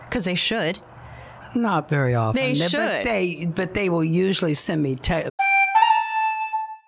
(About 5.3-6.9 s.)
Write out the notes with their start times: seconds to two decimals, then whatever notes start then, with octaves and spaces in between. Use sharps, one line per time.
5.39 G5
5.74 A5
5.82 A#5
5.89 A5